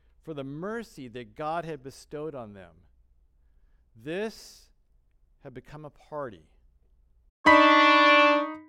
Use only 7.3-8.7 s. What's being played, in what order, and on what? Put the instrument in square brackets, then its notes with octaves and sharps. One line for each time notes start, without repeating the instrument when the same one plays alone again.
[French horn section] D4 [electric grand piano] D#4 B5 B6 [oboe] C#6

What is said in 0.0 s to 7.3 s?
for the mercy that God had bestowed on them. This had become a party.